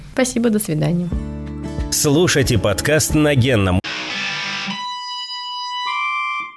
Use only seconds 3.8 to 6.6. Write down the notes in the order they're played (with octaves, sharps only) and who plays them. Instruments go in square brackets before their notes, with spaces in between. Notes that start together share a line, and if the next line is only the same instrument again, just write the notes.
[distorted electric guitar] B1
G3 B3
B5
[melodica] C6 D6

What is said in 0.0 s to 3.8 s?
Спасибо, до свидания. Слушайте подкаст на генном